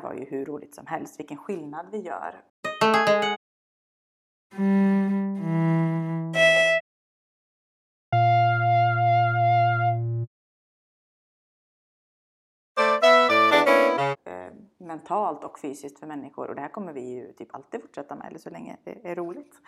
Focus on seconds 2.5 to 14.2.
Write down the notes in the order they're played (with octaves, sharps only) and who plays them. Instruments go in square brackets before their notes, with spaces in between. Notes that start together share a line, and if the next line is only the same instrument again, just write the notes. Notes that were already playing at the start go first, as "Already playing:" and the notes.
[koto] D#5
A3
G#4
G#3
F#5
[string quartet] G3
E3
E5
[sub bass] A#2 [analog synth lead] F5
[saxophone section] A3 C5 D5
B3 E5
A2 D5
E2 D4
A#3 B3 C#4 D4 E4
C#3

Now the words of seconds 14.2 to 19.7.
eh, mentalt och fysiskt för människor. Och det här kommer vi ju typ alltid fortsätta med, eller så länge det är roligt.